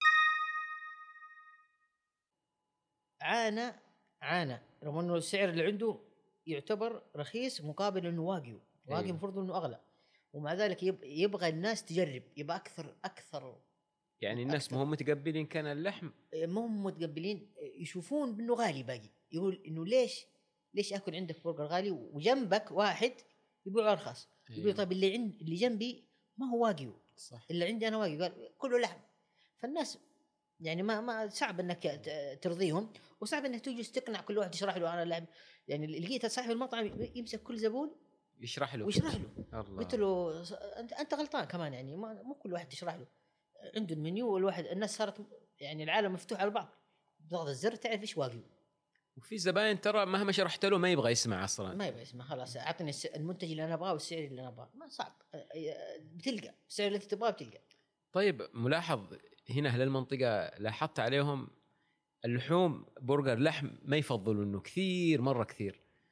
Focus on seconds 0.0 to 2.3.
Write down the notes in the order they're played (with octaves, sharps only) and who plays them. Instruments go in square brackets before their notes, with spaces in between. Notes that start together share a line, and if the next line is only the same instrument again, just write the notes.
[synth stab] D#6 A#6